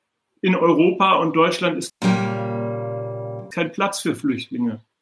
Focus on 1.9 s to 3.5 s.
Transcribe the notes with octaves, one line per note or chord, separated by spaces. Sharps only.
A#2 C#3 G3 A#3